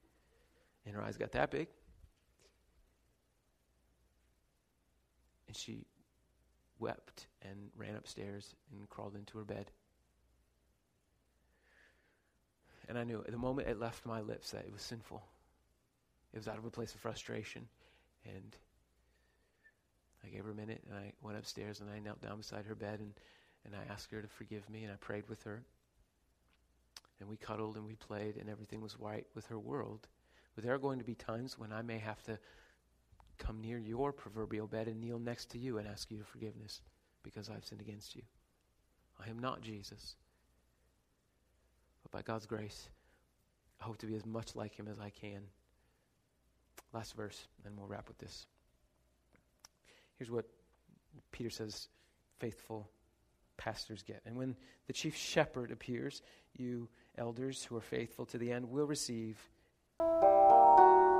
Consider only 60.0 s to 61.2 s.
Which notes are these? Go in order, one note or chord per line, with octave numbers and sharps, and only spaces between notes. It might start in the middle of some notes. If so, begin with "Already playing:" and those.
Already playing: E4
G3
A#3
F#4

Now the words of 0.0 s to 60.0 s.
And her eyes got that big. And she wept and ran upstairs and crawled into her bed. And I knew at the moment it left my lips that it was sinful. It was out of a place of frustration. And I gave her a minute and I went upstairs and I knelt down beside her bed and, and I asked her to forgive me and I prayed with her and we cuddled and we played and everything was right with her world. But there are going to be times when I may have to come near your proverbial bed and kneel next to you and ask you forgiveness because I've sinned against you. I am not Jesus. But by God's grace, I hope to be as much like him as I can. Last verse, and we'll wrap with this. Here's what Peter says faithful pastors get. And when the chief shepherd appears, you elders who are faithful to the end will receive